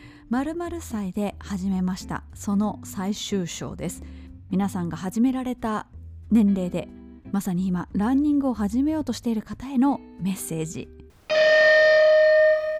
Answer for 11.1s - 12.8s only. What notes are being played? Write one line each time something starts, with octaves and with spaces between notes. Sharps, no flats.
D5 D#5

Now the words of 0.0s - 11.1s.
〇〇歳で始めました。その最終章です。皆さんが始められた年齢でまさに今ランニングを始めようとしている方へのメッセージ。